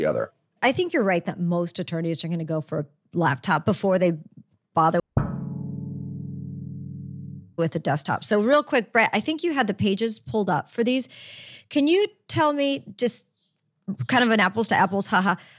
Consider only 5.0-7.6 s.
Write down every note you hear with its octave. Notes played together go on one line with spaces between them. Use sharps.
G2 C#3 F3 A3